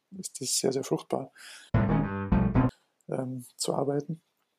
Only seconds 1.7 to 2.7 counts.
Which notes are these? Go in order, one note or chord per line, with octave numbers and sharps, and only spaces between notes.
A2 C3 G3
D#1 D#3 G#3 C#4
G2
B1 F3 G3 A3
D1 C#2 B2 C4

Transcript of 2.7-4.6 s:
ähm, zu arbeiten.